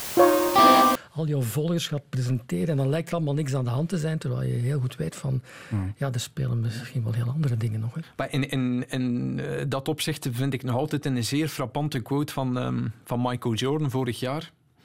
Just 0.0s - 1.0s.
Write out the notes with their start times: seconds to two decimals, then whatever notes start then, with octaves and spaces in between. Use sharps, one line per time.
0.17 D#4 F4 C#5
0.56 B3 C4 D#4 E4 G4 D6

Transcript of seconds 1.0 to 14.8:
al jouw volgers gaat presenteren. En dan lijkt er allemaal niks aan de hand te zijn, terwijl je heel goed weet van, mm. ja, er spelen misschien wel heel andere dingen nog. Hè. Maar in, in, in uh, dat opzicht vind ik nog altijd een zeer frappante quote van, um, van Michael Jordan vorig jaar.